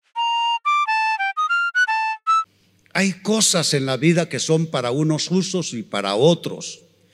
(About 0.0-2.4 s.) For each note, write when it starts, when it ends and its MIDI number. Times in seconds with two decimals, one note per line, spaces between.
0.16 0.56 82
0.65 0.86 86
0.87 1.18 81
1.19 1.30 79
1.37 1.46 87
1.49 1.69 89
1.75 1.84 90
1.87 2.12 81
2.27 2.39 88